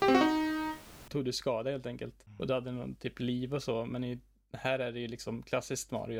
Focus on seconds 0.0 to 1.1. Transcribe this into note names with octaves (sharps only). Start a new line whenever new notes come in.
G4
C4
F#4
D#4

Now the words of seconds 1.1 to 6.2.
tog du skada helt enkelt. Och du hade någon typ liv och så. Men i, här är det ju liksom klassiskt Mario.